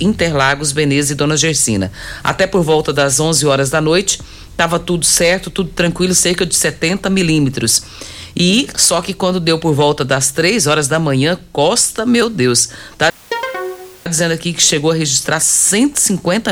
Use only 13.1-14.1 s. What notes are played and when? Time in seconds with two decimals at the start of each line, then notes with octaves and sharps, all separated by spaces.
13.31 A#4
13.43 C5
13.54 F#4